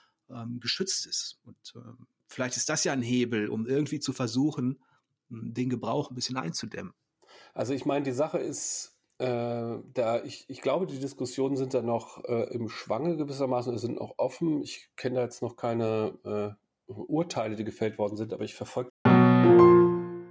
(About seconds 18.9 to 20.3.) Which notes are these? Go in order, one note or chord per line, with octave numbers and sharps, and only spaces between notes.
B2 F#3
A#2 F3
C6